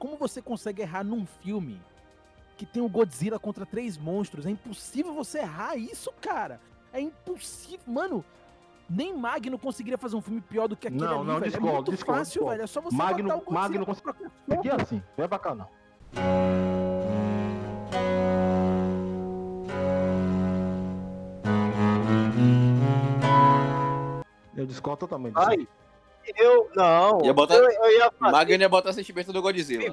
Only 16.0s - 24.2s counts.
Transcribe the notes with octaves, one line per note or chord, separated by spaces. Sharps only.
F#2 B2 F#3 A3 C#4
G#2
F#2 F#3 B3 F#4
F#2 C#3 F#3 B3
G#2 A3 E4 B4
G#2
A2
B2
C#3
C#3 B3 E4 A4 C#5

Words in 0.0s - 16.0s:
Como você consegue errar num filme que tem o Godzilla contra três monstros? É impossível você errar isso, cara. É impossível. Mano, nem Magno conseguiria fazer um filme pior do que aquele Não, ali, não, velho. discordo, é muito discordo, fácil, discordo. velho. É só você Magno- botar o Godzilla Magno Aqui é assim, não pra cá não.